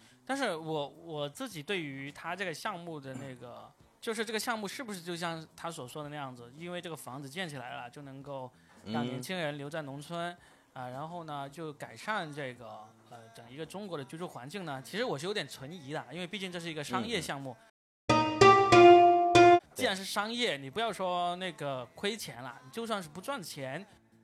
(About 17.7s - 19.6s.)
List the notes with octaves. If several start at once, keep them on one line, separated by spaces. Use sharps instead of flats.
D#4
G4
F4
F4